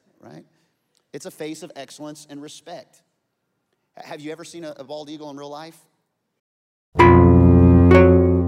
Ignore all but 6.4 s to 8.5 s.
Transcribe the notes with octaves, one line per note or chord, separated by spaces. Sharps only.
B1 F2 F4 B5
F#4 C#5